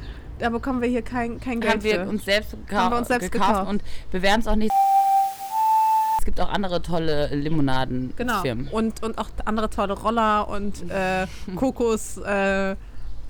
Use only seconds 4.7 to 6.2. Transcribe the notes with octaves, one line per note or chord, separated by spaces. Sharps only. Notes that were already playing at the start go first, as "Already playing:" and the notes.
Already playing: G5
A5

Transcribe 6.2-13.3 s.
Es gibt auch andere tolle Genau. Limonadenfirmen. Und, und auch andere tolle Roller und äh, Kokos, äh, äh,